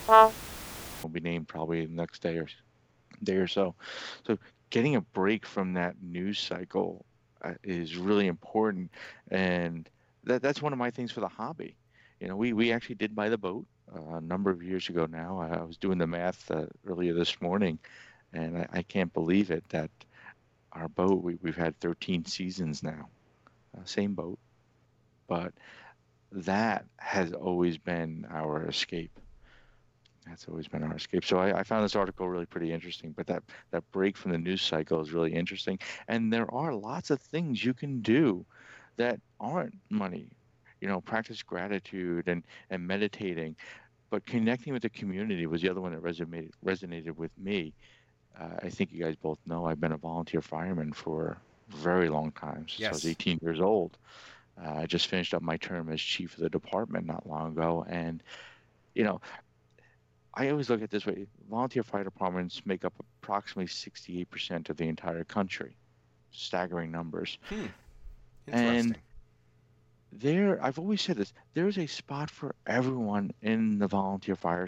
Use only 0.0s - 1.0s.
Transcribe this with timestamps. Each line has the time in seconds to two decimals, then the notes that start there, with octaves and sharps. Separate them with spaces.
0.10 A3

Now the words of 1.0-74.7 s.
will be named probably the next day or day or so. So getting a break from that news cycle uh, is really important, and that that's one of my things for the hobby. You know, we we actually did buy the boat a number of years ago now. I, was doing the math uh, earlier this morning, and I, I, can't believe it that our boat we, we've had 13 seasons now, uh, same boat, but that has always been our escape that's always been our escape. So I, I, found this article really pretty interesting. But that that break from the news cycle is really interesting. And there are lots of things you can do that aren't money. You know, practice gratitude and and meditating, but connecting with the community was the other one that resonated resonated with me. Uh, I think you guys both know I've been a volunteer fireman for a very long time since yes. I was 18 years old. Uh, I just finished up my term as chief of the department not long ago, and you know, I always look at this way: volunteer fire departments make up approximately 68% of the entire country. Staggering numbers. Hmm. And there, I've always said this: there is a spot for everyone in the volunteer fire